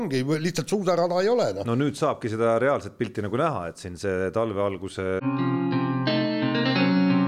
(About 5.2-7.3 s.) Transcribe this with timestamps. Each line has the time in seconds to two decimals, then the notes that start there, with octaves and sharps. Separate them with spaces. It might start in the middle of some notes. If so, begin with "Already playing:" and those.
Already playing: C3 C#4
5.39 F3
5.72 C3
6.07 A3 D#4
6.42 C3
6.55 A#3
6.66 C4
6.75 F#3 C#4
7.10 C3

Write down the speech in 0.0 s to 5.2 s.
ongi, lihtsalt suusarada ei ole no.. no nüüd saabki seda reaalset pilti nagu näha, et siin see talve alguse